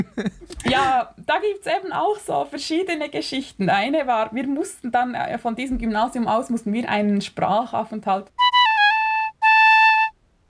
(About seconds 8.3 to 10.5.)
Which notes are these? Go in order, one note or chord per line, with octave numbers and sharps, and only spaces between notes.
B5
B5
A5
G#5
A5
A5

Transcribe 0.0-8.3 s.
ja, da gibt es eben auch so verschiedene Geschichten. Eine war, wir mussten dann äh, von diesem Gymnasium aus mussten wir einen Sprachaufenthalt